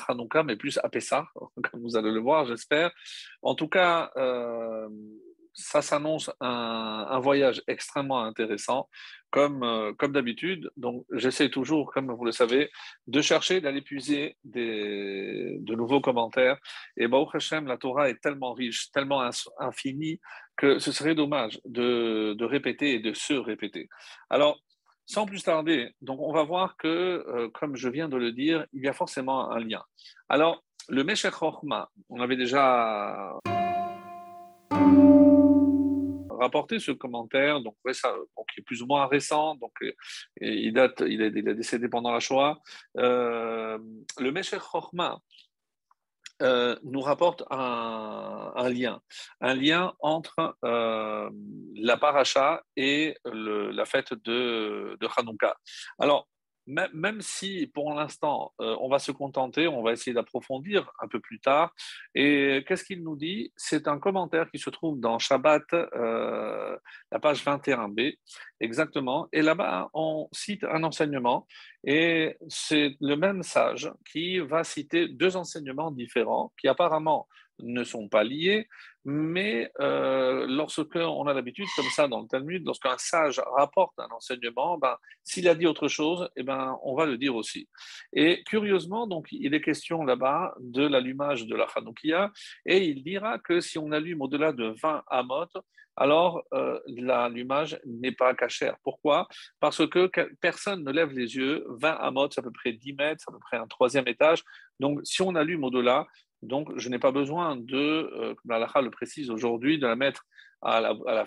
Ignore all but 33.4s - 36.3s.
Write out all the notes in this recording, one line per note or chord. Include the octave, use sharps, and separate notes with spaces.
F4
F#2 D4